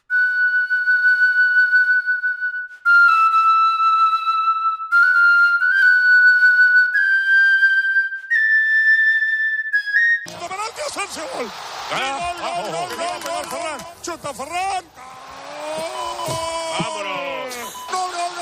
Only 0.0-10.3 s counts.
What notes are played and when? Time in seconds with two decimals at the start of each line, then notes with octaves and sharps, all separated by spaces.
0.10 F#6
2.86 F6
3.08 E6
3.32 E6
4.92 F6
5.03 F#6
5.14 F6
5.61 F#6
5.71 G6
5.82 F#6
6.94 G#6
6.98 G6
8.31 A#6
8.35 A6
9.73 G#6
9.96 A#6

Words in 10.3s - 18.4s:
De penalti a Sanse, gol. Gol, gol, gol, gol, gol, Ferran. Chuta Ferran. ¡Vámonos!